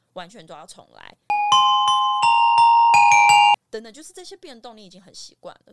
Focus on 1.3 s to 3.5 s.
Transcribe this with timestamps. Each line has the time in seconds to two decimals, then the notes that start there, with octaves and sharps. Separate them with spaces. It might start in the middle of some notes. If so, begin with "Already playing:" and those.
Already playing: G#5
1.52 C6
1.88 C6
2.22 A#5 F7
2.58 A#5
2.94 G#5 D#7
3.12 D7
3.29 G#5 F7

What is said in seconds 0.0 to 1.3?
完全都要重来。